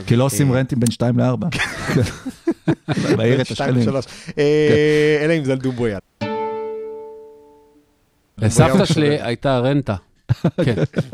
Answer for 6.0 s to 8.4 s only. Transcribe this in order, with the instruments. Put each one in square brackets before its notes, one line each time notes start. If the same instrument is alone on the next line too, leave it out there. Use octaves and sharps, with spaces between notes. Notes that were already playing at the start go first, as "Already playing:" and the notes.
[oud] D4 A4